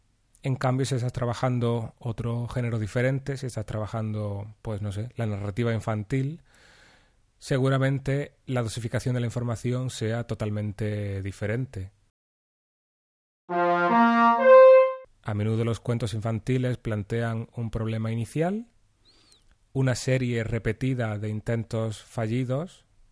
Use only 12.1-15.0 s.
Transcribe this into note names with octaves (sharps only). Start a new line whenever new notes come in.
F3
A#3
C5